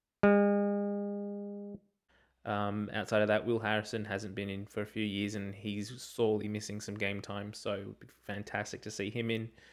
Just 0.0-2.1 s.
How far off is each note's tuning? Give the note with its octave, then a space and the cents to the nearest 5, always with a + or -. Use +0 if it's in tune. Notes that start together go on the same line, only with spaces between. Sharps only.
G#3 -40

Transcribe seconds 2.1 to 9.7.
Um, outside of that, Will Harrison hasn't been in for a few years and he's sorely missing some game time. So it would be fantastic to see him in.